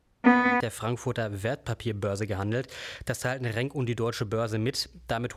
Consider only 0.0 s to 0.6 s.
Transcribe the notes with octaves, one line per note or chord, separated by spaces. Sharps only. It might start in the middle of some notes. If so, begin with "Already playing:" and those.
B3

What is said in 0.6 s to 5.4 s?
der Frankfurter Wertpapierbörse gehandelt. Das teilten Renk und die deutsche Börse mit. Damit